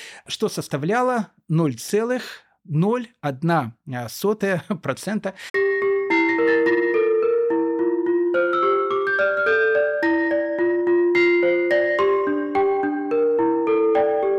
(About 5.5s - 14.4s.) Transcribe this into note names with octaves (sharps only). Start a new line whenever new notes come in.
G4 A#6
G4
E4 C7
A#6
A#4
A6
F4 A#6
A4
A#4
E4
F4
F4
C5 F6
E6
G4
G4 D6
G6
D5 F6
F6
A4 G6
D5
E4 A#6
D5
F4
F4
F4 C7
C5
D5 A#6
G4 C6
D4
G4 G5
D4
A#4
E4
A4
D5 G5
G4